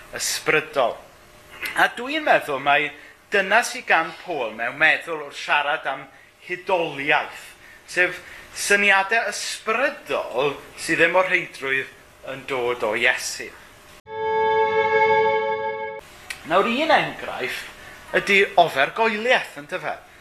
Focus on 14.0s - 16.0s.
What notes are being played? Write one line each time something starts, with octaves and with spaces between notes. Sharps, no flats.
A4 C#5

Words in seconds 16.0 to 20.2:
Nawr un enghraifft ydy ofergoeliaeth yn tyfa.